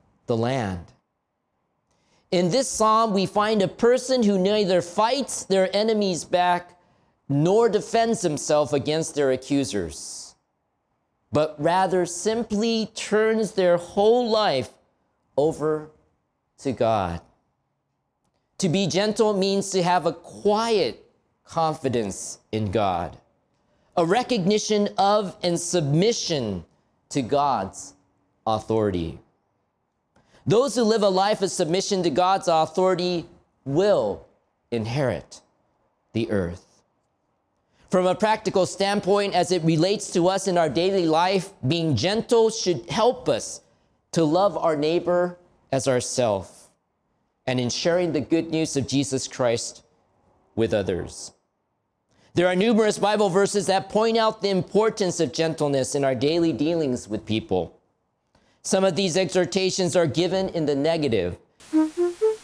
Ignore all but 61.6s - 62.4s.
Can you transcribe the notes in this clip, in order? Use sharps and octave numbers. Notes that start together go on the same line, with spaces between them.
D#4
F4
A4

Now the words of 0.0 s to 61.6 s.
the land. In this psalm, we find a person who neither fights their enemies back nor defends himself against their accusers but rather simply turns their whole life over to God. To be gentle means to have a quiet confidence in God, a recognition of and submission to God's authority. Those who live a life of submission to God's authority will inherit the earth. From a practical standpoint, as it relates to us in our daily life, being gentle should help us to love our neighbor as ourselves and in sharing the good news of Jesus Christ with others. There are numerous Bible verses that point out the importance of gentleness in our daily dealings with people. Some of these exhortations are given in the negative,